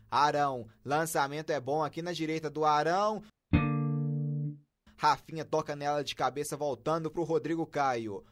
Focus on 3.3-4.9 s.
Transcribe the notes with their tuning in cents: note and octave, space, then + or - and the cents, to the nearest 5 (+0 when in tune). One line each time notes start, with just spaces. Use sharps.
D3 +0 A#3 +0 D4 +0